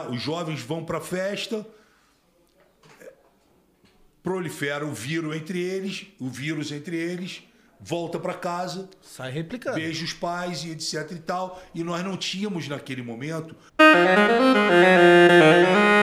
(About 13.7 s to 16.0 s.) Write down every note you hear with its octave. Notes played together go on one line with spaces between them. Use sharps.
D#4
F3
F#3
G#3
A#3
C4
G#3
F3
F#3
F3
F3
D#3
F3
F#3
G#3